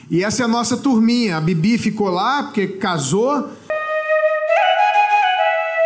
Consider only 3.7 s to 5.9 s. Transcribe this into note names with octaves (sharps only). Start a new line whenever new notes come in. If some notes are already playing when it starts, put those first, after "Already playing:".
Already playing: D#5
E5
G#5
F#5
G#5
G#5
G#5
F#5
E5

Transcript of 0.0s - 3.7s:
E essa é a nossa turminha. A Bibi ficou lá porque casou,